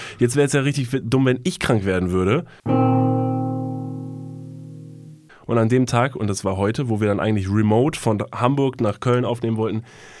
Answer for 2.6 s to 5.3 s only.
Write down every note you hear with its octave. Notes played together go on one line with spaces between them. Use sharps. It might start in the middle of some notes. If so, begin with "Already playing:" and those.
A#2 D#3 C4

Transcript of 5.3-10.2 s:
Und an dem Tag, und das war heute, wo wir dann eigentlich remote von Hamburg nach Köln aufnehmen wollten,